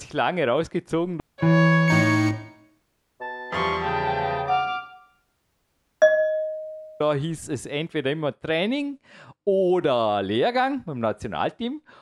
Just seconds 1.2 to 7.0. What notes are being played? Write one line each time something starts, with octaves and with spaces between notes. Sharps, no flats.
E3 C#5
A2 D#4 C#7
B2 A5
E2 F3 G3 C6 C#6
C#3 G5 A5
F#5 D6 F6
D#5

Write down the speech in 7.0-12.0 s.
Da hieß es entweder immer Training oder Lehrgang beim Nationalteam